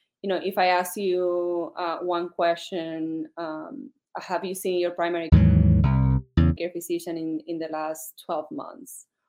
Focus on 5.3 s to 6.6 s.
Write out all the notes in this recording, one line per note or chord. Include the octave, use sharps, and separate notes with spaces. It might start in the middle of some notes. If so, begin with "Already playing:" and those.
D#2 G#2 E3 F#3
C2
E2 C#3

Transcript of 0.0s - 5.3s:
you know, if I ask you uh, one question, um, have you seen your primary